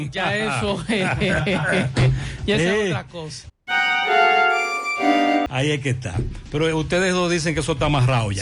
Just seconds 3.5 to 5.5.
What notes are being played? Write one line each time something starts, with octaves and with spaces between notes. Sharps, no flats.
F#5 G5 A#5 D#6
F#4 G#4 A4 F5 F#5
D6
B3 D4 D#4 G4 F5 F#5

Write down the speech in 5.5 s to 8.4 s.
Ahí es que está. Pero ustedes dos dicen que eso está amarrado ya.